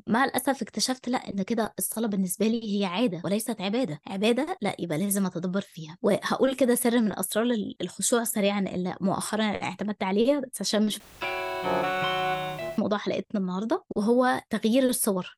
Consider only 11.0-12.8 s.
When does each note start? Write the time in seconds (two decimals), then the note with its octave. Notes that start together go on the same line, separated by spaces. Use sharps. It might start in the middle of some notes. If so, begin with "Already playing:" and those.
11.22 E4 F#4 C#5 G5
11.64 F#2 D3 F3 F#3
11.83 F#3 F#4 F#5 E6
12.02 D#3 C6
12.59 A#2 E5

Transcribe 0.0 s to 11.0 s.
مع الأسف اكتشفت لأ إن كده الصلاة بالنسبة لي هي عادة وليست عبادة. عبادة لا يبقى لازم أتدبر فيها. وهقول كده سر من اسرار ال- الخشوع سريعا اللي مؤخرا اعتمدت عليه بس عشان مش